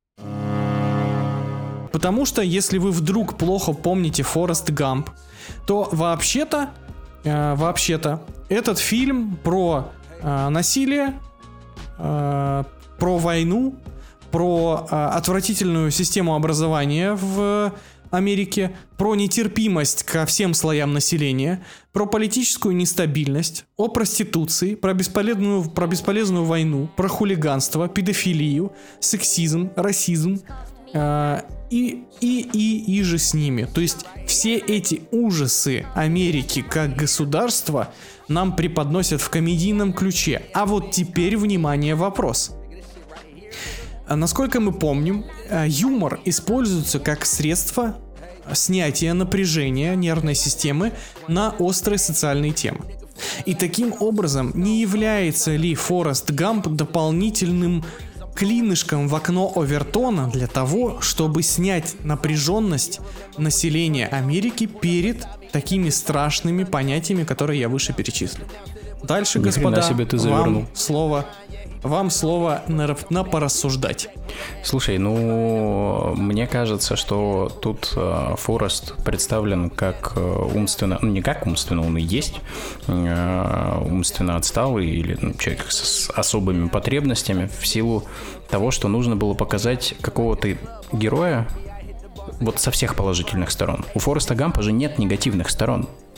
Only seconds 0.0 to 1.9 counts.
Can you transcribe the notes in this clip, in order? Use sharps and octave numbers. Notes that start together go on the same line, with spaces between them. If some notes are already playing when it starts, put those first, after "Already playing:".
G#2 C#3